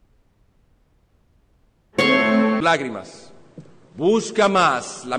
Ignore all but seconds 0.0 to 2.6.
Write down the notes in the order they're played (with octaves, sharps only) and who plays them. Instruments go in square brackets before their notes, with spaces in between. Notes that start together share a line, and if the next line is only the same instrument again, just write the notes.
[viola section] A3 C4 [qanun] C#5 C6 C#6